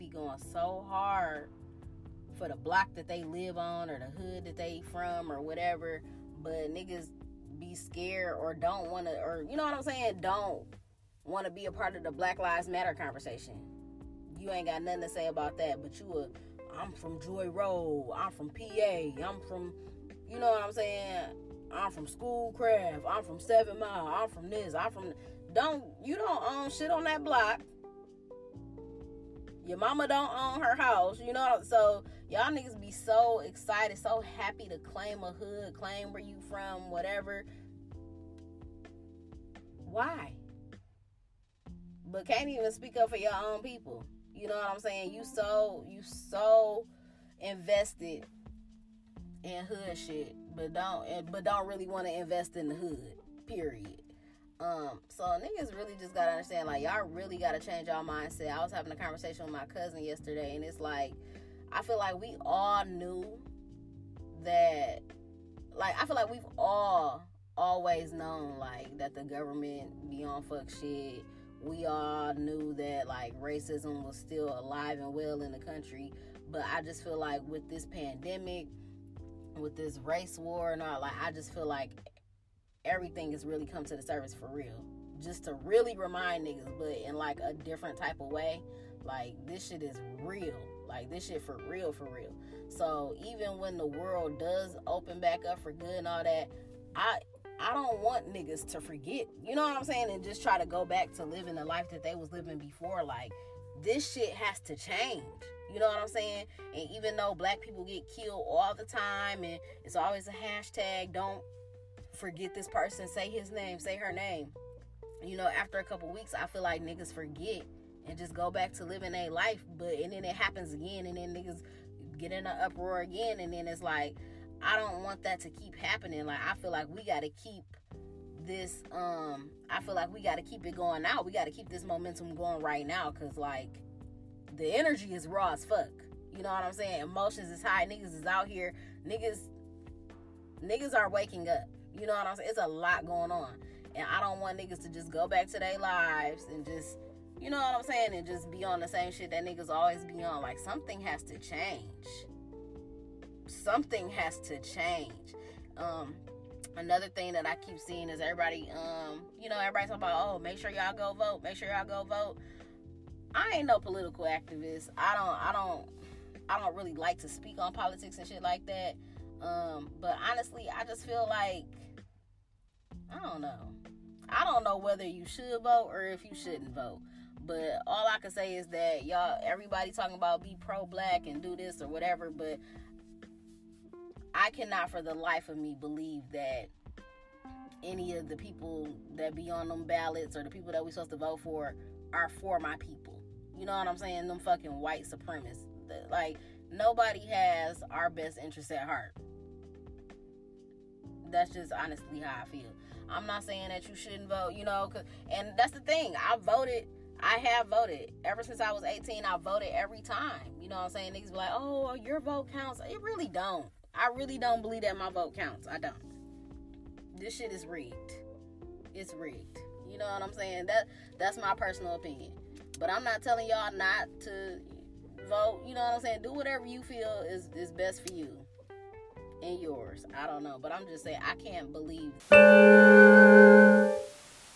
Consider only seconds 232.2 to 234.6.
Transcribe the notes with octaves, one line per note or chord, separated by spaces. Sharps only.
G#3 G#4 A4 C5 D5 F#6 E7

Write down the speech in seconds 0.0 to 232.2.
be going so hard for the block that they live on or the hood that they from or whatever. But niggas be scared or don't want to, or you know what I'm saying? Don't want to be a part of the Black Lives Matter conversation. You ain't got nothing to say about that, but you a, I'm from Joy Road, I'm from PA, I'm from, you know what I'm saying? I'm from Schoolcraft, I'm from Seven Mile, I'm from this, I'm from, don't, you don't own shit on that block. Your mama don't own her house, you know. So y'all niggas be so excited, so happy to claim a hood, claim where you from, whatever. Why? But can't even speak up for your own people. You know what I'm saying? You so you so invested in hood shit, but don't but don't really want to invest in the hood. Period. Um, so niggas really just gotta understand, like, y'all really gotta change y'all mindset. I was having a conversation with my cousin yesterday, and it's like, I feel like we all knew that, like, I feel like we've all always known, like, that the government be on fuck shit. We all knew that, like, racism was still alive and well in the country. But I just feel like with this pandemic, with this race war and all, like, I just feel like everything has really come to the surface for real. Just to really remind niggas, but in like a different type of way. Like this shit is real. Like this shit for real, for real. So even when the world does open back up for good and all that, I I don't want niggas to forget. You know what I'm saying? And just try to go back to living the life that they was living before. Like, this shit has to change. You know what I'm saying? And even though black people get killed all the time and it's always a hashtag, don't forget this person, say his name, say her name. You know, after a couple weeks, I feel like niggas forget and just go back to living a life. But and then it happens again, and then niggas get in an uproar again, and then it's like, I don't want that to keep happening. Like I feel like we gotta keep this um I feel like we gotta keep it going out. We gotta keep this momentum going right now because like the energy is raw as fuck. You know what I'm saying? Emotions is high. Niggas is out here. Niggas niggas are waking up. You know what I'm saying? It's a lot going on. And I don't want niggas to just go back to their lives and just you know what I'm saying? And just be on the same shit that niggas always be on. Like something has to change. Something has to change. Um, another thing that I keep seeing is everybody, um, you know, everybody's talking about, oh, make sure y'all go vote, make sure y'all go vote. I ain't no political activist. I don't, I don't, I don't really like to speak on politics and shit like that. Um, but honestly, I just feel like, I don't know. I don't know whether you should vote or if you shouldn't vote. But all I can say is that y'all, everybody talking about be pro black and do this or whatever, but I cannot for the life of me believe that any of the people that be on them ballots or the people that we supposed to vote for are for my people. You know what I'm saying? Them fucking white supremacists. Like nobody has our best interests at heart. That's just honestly how I feel. I'm not saying that you shouldn't vote, you know, cause, and that's the thing. I voted I have voted. Ever since I was 18, I voted every time. You know what I'm saying? Niggas be like, oh, your vote counts. It really don't. I really don't believe that my vote counts. I don't. This shit is rigged. It's rigged. You know what I'm saying? That that's my personal opinion. But I'm not telling y'all not to vote. You know what I'm saying? Do whatever you feel is, is best for you and yours. I don't know. But I'm just saying I can't believe